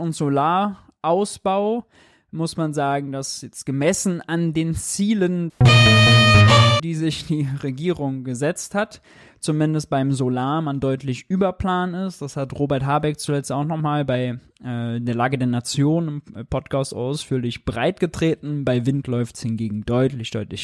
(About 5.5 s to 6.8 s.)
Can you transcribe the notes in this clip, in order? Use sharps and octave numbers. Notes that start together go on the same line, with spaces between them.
B2
A#2 D#5
A2
A#2
A2
G#2
A#2 D5